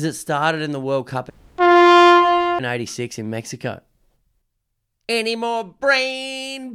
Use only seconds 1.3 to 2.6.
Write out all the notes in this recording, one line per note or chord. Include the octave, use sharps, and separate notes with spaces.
F4